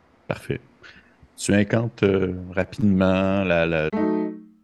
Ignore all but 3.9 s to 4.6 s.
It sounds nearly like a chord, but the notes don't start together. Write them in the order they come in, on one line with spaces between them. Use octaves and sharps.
A3 D#4 F#3